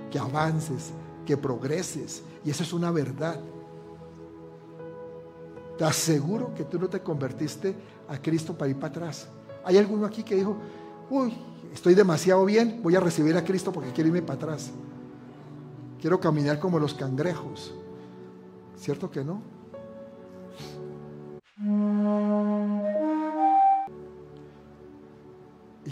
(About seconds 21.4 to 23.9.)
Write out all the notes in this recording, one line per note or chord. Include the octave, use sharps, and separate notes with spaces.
G#3
D#5
D#4
G5